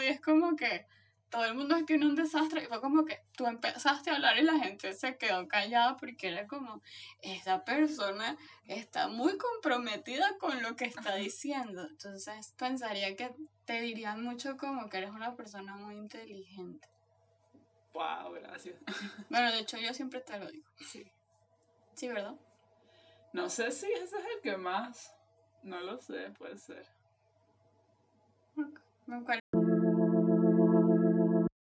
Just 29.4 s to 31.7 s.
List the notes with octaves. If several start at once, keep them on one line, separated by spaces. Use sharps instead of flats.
F3 A3 E4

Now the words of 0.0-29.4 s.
y es como que todo el mundo aquí en un desastre y fue como que tú empezaste a hablar y la gente se quedó callada porque era como, esta persona está muy comprometida con lo que está diciendo. Entonces pensaría que te dirían mucho como que eres una persona muy inteligente. Wow, gracias. Bueno, de hecho yo siempre te lo digo. Sí. Sí, ¿verdad? No sé si ese es el que más. No lo sé, puede ser. ¿Cuál